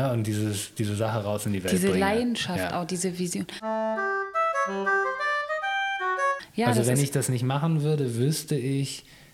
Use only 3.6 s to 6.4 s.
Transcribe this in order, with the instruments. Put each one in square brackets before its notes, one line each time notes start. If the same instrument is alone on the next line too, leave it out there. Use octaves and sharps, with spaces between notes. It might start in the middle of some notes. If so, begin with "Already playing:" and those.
[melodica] A3
G4
E5
C#5
G3
G4
C5
D5
D#5
G5
F#4
C#5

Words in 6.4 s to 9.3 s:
Ja, also wenn ich das nicht machen würde, wüsste ich,